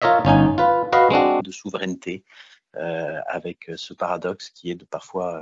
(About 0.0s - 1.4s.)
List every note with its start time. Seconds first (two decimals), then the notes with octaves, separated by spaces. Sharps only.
0.02 F4 A#4 C#5 D#5 E5
0.25 G1 C#4 D#4 G#5
0.58 F4 B4
0.93 F#4 B4 D#5 F5
1.11 G#3 C4 D4 F#4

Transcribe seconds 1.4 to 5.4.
de souveraineté. Euh, avec ce paradoxe qui est de parfois